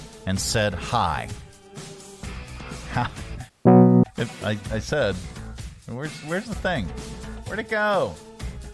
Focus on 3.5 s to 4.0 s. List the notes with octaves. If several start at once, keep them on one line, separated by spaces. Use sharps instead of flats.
B2 F#3 B3